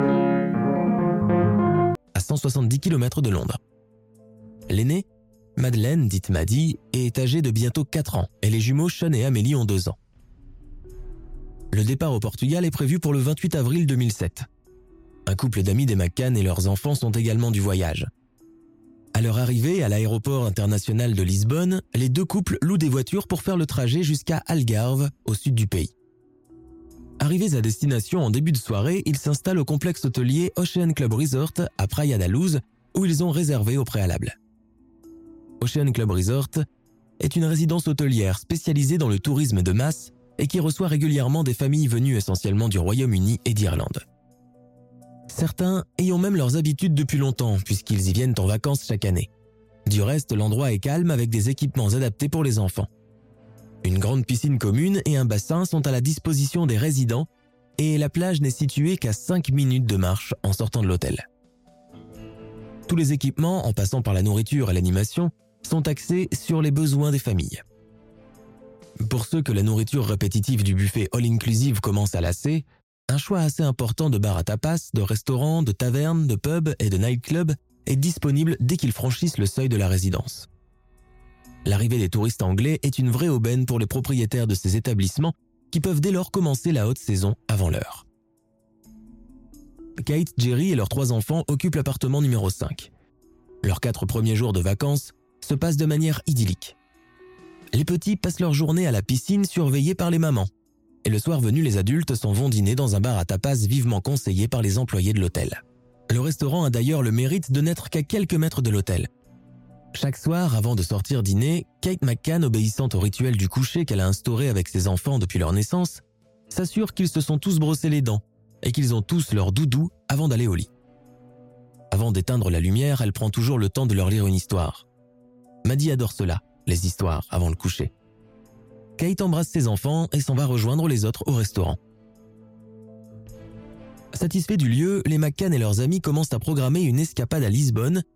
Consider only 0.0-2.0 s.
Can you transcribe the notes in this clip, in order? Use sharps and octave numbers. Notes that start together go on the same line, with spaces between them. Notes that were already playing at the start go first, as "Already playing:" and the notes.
Already playing: C#3 F3 G#3
F4
F3
A#2 G#3
C#3
F3 G#3
A#3
D#3 F3
G#3
G#2
F3
G#2 G#3
F4
D#3
F4